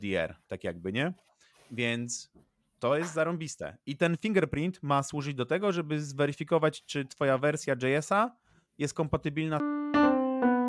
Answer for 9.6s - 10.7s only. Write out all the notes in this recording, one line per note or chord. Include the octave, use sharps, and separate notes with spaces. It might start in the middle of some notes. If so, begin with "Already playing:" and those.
Already playing: D4
D4
C4
B3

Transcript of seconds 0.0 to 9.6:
the air, tak jakby, nie? Więc to jest zarąbiste. I ten fingerprint ma służyć do tego, żeby zweryfikować, czy twoja wersja JS-a jest kompatybilna